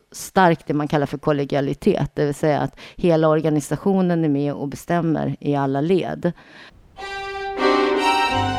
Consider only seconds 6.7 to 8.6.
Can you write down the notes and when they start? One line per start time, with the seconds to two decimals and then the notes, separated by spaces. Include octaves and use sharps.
6.99 G4
7.58 C4 D4 D#4 F#4 G4 C5
7.97 F#5 G5 A#5 E6
8.28 G1 C4 F#5